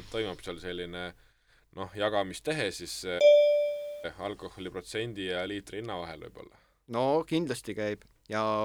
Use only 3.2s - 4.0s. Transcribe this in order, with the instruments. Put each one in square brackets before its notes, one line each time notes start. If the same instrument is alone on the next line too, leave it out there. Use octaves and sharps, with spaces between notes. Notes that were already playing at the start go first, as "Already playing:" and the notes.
[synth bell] D5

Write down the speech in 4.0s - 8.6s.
alkoholiprotsendi ja liitri hinna vahel võib-olla no kindlasti käib ja